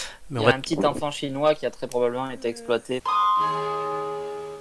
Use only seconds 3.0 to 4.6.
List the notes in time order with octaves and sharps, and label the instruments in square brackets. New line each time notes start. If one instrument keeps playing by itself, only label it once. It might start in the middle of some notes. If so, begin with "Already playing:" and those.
[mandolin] C6 D#6
[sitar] D#2 G#4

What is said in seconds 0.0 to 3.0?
Mais Il y a va un petit enfant chinois qui a très probablement été exploité